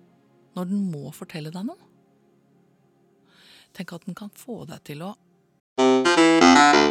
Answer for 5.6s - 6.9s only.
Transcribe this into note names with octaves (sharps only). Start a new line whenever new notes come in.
C3
F3
E3
F2
D3
D2